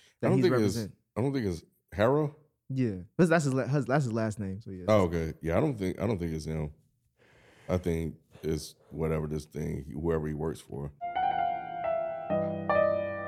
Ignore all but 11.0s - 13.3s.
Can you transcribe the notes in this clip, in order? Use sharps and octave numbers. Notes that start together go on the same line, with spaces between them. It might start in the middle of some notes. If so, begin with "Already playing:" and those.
Already playing: F5
F#5
G5
F#5
F5
E5
G2 E3 D#5
D5
D#5